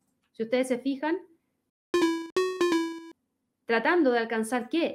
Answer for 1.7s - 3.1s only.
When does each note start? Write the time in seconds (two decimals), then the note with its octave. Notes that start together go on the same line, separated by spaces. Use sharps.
1.94 F4
2.02 E4
2.36 F#4
2.61 F4
2.72 E4